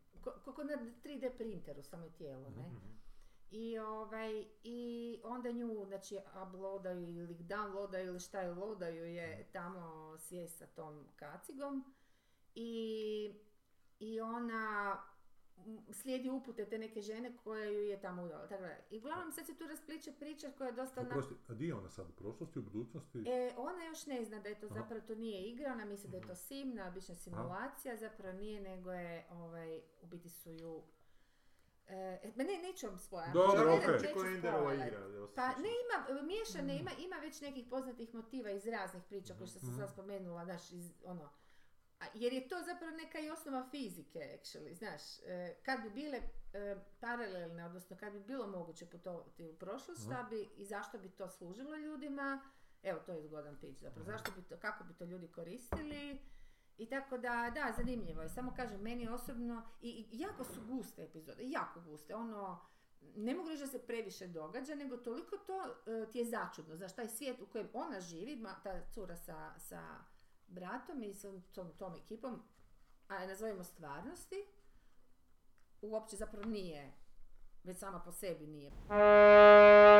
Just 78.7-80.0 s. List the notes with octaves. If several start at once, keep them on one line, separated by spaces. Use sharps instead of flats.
G#3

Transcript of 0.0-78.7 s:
ko, ko na 3D printeru, samo je tijelo, ne? I, ovaj, I onda nju, znači, uploadaju ili downloadaju ili šta je loadaju je tamo svijest sa tom kacigom i, i ona slijedi upute te neke žene koje ju je tamo udala. Tako da, I uglavnom sad se tu raspliče priča koja je dosta onak- Oprosti, a di je ona sad? U prošlosti, u budućnosti? E, ona još ne zna da je to Aha. zapravo to nije igra, ona misli da je to sim, obična simulacija, zapravo nije, nego je, ovaj, u biti su ju... E, ma ne, neću vam spojati. Dobro, Enderova igra? Pa ne ima, miješane, ima, ima već nekih poznatih motiva iz raznih priča koje što sam sad spomenula, znaš, iz, ono, a, jer je to zapravo neka i osnova fizike, actually, znaš, e, kad bi bile e, paralelne, odnosno kad bi bilo moguće putovati u prošlost, šta bi i zašto bi to služilo ljudima, evo to je zgodan pitch zapravo, zašto bi to, kako bi to ljudi koristili, i tako da, da, zanimljivo je. Samo kažem, meni osobno, i, i jako su guste epizode, jako guste, ono, ne mogu reći da se previše događa, nego toliko to e, ti je začudno. Znaš, taj svijet u kojem ona živi, ma- ta cura sa, sa bratom i sa tom, tom ekipom, a je nazovimo stvarnosti, uopće zapravo nije, već sama po sebi nije